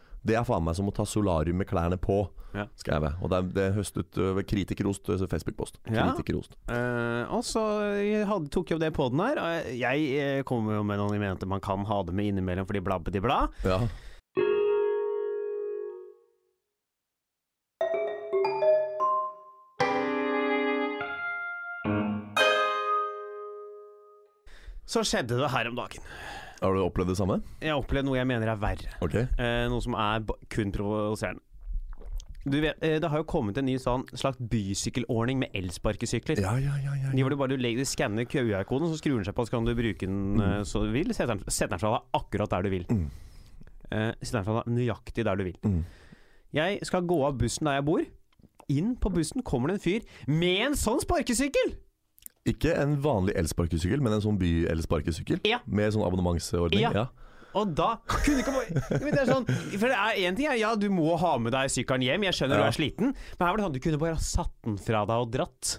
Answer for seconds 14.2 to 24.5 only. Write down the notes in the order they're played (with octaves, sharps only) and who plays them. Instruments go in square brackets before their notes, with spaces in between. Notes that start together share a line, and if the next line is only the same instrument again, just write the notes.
[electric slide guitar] F#4 G#4 A#4
[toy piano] E5
G#4
E5
G4
A5
D#5
C6
[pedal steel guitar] C4 D4 G4 [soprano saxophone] G#4 [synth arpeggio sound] B4 G5
[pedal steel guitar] F5
[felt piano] G#2 [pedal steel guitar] A3 A#3
[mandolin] G#4 C5 D#5 D#6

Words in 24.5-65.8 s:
Så skjedde det her om dagen. Har du opplevd det samme? Jeg har opplevd noe jeg mener er verre. Ok. Uh, noe som er kun provoserende. Du vet, eh, Det har jo kommet en ny sånn slags bysykkelordning med elsparkesykler. Ja, ja, ja. ja, ja. du bare legger, skanner QR-koden, så skrur den seg på, så kan du bruke den mm. så du vil. Setter den, setter den fra deg akkurat der du vil. Mm. Eh, setter den fra deg nøyaktig der du vil. Mm. Jeg skal gå av bussen der jeg bor. Inn på bussen kommer det en fyr med en sånn sparkesykkel! Ikke en vanlig elsparkesykkel, men en sånn by-elsparkesykkel? Ja. Med sånn abonnementsordning? Ja. Og da kunne ikke bare det sånn For det er én ting er, Ja, du må ha med deg sykkelen hjem, jeg skjønner du er sliten, men her var det sånn du kunne bare satt den fra deg og dratt.